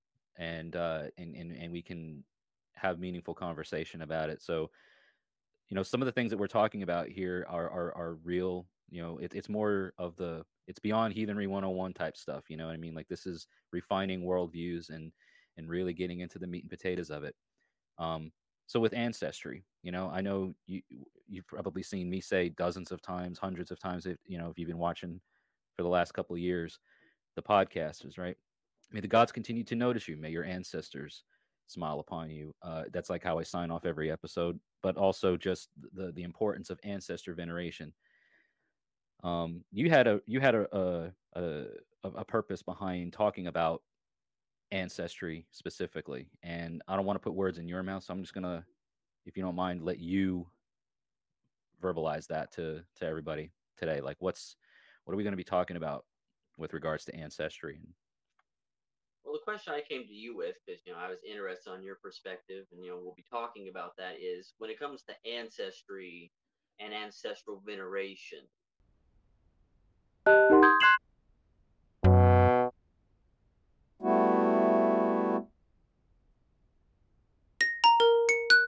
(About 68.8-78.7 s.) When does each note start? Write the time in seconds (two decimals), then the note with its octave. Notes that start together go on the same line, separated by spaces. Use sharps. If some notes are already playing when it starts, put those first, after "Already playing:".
70.26 G4 D#5 A5 F#6
70.50 D#4 G4 A#4 F#5 C6
70.62 C6 D#6 G6 G#6
70.80 C6 F#6 G#6 C7 E7 F#7
72.04 F#2 B2
74.02 G3 A3 B3 E4 F#4
77.61 A#6
77.84 A#5
78.00 A#4
78.29 C#7
78.50 F#6